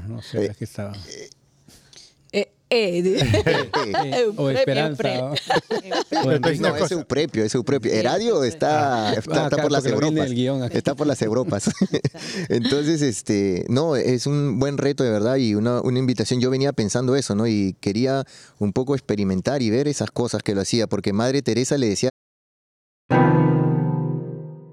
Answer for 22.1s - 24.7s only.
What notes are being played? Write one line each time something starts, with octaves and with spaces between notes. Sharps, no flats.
C3 D#3 F3 B3